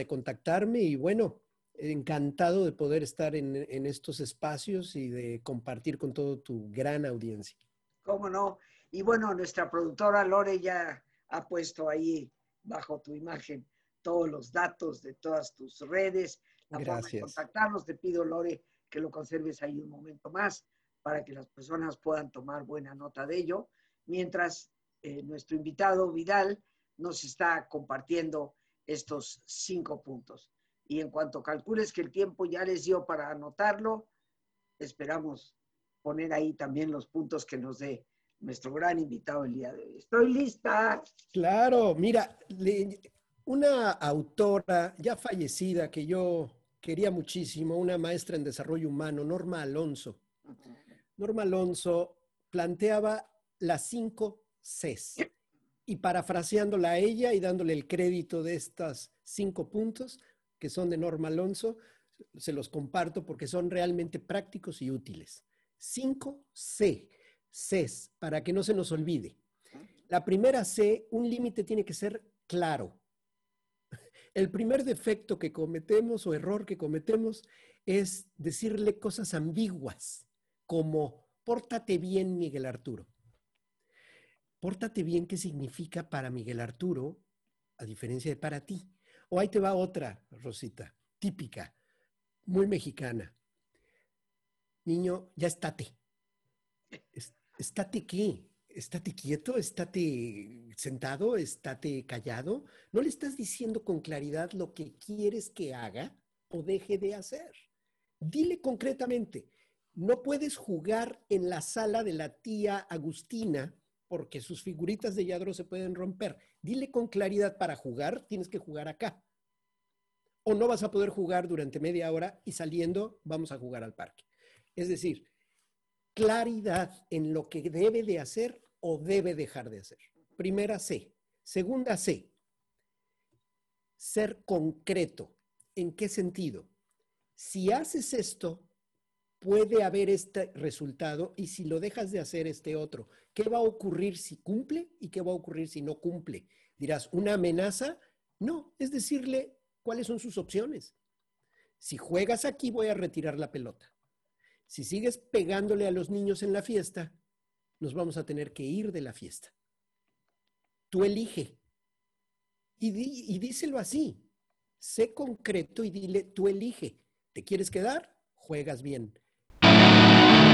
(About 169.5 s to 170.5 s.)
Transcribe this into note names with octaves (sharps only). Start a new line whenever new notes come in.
A2 F#3 A3 C#4 E4
D#4 F#4
D#3 A3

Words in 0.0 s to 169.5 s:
de contactarme y bueno, encantado de poder estar en, estos espacios y de compartir con todo tu gran audiencia. ¿Cómo no? Y bueno, nuestra productora Lore ya ha puesto ahí bajo tu imagen todos los datos de todas tus redes, la Gracias. forma de contactarnos. Te pido, Lore, que lo conserves ahí un momento más para que las personas puedan tomar buena nota de ello, mientras eh, nuestro invitado Vidal nos está compartiendo estos cinco puntos. Y en cuanto calcules que el tiempo ya les dio para anotarlo, esperamos poner ahí también los puntos que nos dé nuestro gran invitado el día de hoy. Estoy lista. Claro, mira, una autora ya fallecida que yo quería muchísimo, una maestra en desarrollo humano, Norma Alonso. Norma Alonso planteaba las cinco Cs y parafraseándola a ella y dándole el crédito de estas cinco puntos que son de Norma Alonso, se los comparto porque son realmente prácticos y útiles. Cinco C, Cs, para que no se nos olvide. La primera C, un límite tiene que ser claro. El primer defecto que cometemos o error que cometemos es decirle cosas ambiguas, como pórtate bien, Miguel Arturo. Pórtate bien, ¿qué significa para Miguel Arturo, a diferencia de para ti? O ahí te va otra, Rosita, típica, muy mexicana. Niño, ya estate. ¿Estate qué? ¿Estate quieto? ¿Estate sentado? ¿Estate callado? ¿No le estás diciendo con claridad lo que quieres que haga o deje de hacer? Dile concretamente, no puedes jugar en la sala de la tía Agustina porque sus figuritas de Yadro se pueden romper. Dile con claridad, para jugar tienes que jugar acá. O no vas a poder jugar durante media hora y saliendo vamos a jugar al parque. Es decir, claridad en lo que debe de hacer o debe dejar de hacer. Primera C. Segunda C. Ser concreto. ¿En qué sentido? Si haces esto, puede haber este resultado y si lo dejas de hacer este otro, ¿qué va a ocurrir si cumple y qué va a ocurrir si no cumple? Dirás, ¿una amenaza? No, es decirle cuáles son sus opciones. Si juegas aquí voy a retirar la pelota. Si sigues pegándole a los niños en la fiesta, nos vamos a tener que ir de la fiesta. Tú elige. Y, y díselo así. Sé concreto y dile, tú elige. ¿Te quieres quedar? Juegas bien